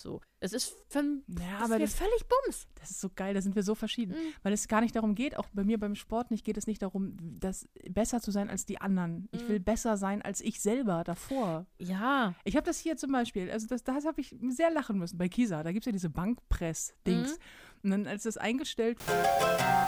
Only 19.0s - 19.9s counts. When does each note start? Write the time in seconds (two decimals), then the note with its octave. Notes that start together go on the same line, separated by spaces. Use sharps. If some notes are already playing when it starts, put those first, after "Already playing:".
19.08 F3 G#3 C4 F4
19.24 C#5 F5 G5
19.39 A2 F3 C5 E5
19.58 C3 F3 F#3 C4